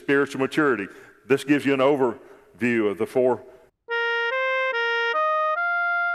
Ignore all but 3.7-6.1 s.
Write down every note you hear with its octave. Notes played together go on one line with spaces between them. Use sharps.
A#4
C5
A#4
D#5
F5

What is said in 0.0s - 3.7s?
spiritual maturity. This gives you an overview of the four